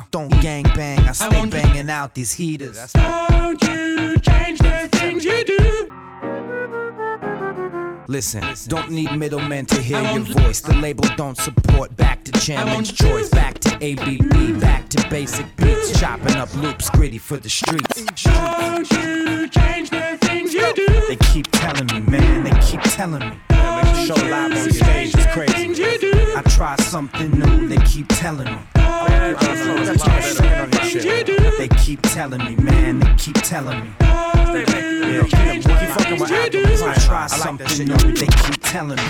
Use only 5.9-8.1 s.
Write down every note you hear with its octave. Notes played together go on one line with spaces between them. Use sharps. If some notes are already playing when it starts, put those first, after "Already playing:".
Already playing: F2 C3 F#3
B2 G3 A#3 D#4 C#5
B4
A#4
A4
D2 D3 F3 G#3 C4 G#4
G4
F#4
F4